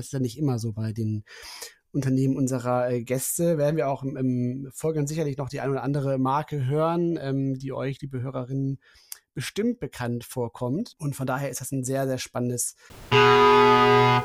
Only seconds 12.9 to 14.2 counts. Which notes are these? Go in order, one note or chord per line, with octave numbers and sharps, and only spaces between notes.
B2 G#4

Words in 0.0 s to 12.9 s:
Das ist ja nicht immer so bei den Unternehmen unserer äh, Gäste. Werden wir auch im, im Folgern sicherlich noch die eine oder andere Marke hören, ähm, die euch, liebe Hörerinnen, bestimmt bekannt vorkommt. Und von daher ist das ein sehr, sehr spannendes